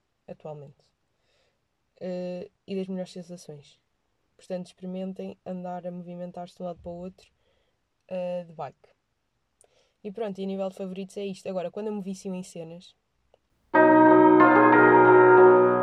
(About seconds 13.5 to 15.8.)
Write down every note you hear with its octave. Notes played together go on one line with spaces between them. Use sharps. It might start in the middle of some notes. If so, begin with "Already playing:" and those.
B2 F#3 D#4
B2 F#3
B2 F#3 F4
G#4
B2 F#3 A#4
B2 F#3
B2 F#3